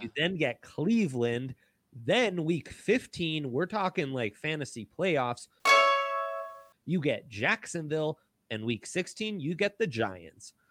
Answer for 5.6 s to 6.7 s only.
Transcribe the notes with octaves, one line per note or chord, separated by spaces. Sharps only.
C#5 E5 C#6